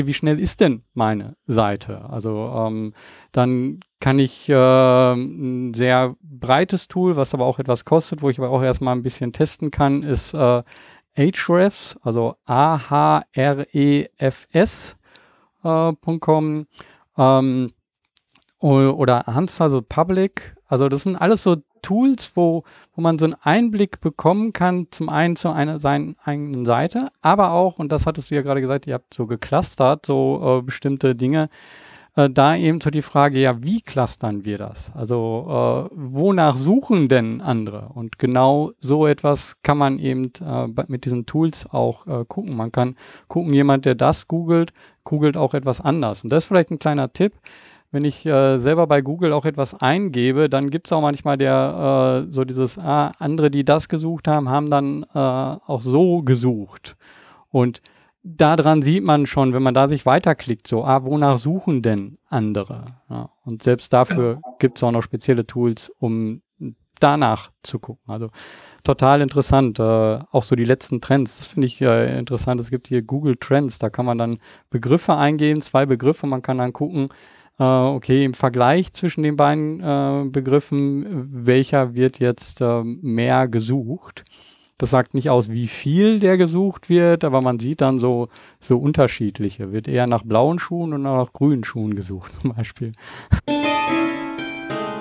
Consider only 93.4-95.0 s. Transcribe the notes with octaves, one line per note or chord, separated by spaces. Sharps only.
D4 A5
D5 D#5 A5 C6
C#4 E4 C#5
G5
G#3 A3